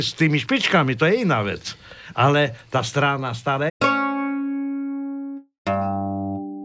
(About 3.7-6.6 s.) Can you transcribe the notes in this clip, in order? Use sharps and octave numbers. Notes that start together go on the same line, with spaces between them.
C#4 C#5
G2